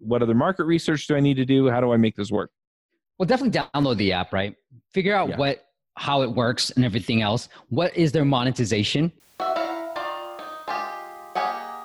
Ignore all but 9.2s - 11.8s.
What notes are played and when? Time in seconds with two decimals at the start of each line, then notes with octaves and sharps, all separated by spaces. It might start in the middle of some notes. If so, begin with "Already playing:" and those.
9.40 F#4 E5
9.56 E4 F5 F#5 A#5
9.96 D#3 F4 D5 A#5
10.39 D#4
10.68 G#3 F4 G4
11.35 A#3 G4 G#4 D#5 F#5